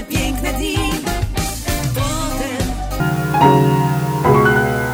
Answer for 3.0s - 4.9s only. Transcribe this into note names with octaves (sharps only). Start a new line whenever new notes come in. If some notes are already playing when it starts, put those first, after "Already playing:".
Already playing: D#2 C#3 F#3 F6
G#5
D#2 C#3 F#3 A#5
C#2 B2 G#3 B5
C#6
F#6
F#6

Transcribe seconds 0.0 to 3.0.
piękne dni. Potem